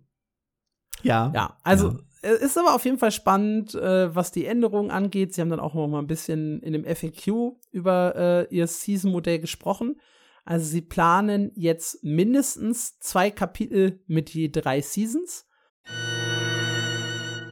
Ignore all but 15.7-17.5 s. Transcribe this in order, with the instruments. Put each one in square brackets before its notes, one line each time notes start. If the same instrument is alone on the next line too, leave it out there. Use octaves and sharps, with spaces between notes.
[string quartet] A#2 E3 F#6 A#6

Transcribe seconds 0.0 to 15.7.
ja. Ja, also Ja. es ist aber auf jeden Fall spannend, äh, was die Änderungen angeht. Sie haben dann auch noch mal ein bisschen in dem FAQ über äh, ihr Season-Modell gesprochen. Also sie planen jetzt mindestens zwei Kapitel mit je drei Seasons.